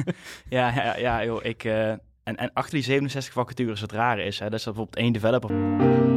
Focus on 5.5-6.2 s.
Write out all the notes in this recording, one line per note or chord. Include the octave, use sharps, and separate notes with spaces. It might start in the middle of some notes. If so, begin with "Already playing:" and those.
Already playing: G2 A#3
C3 A#3 G4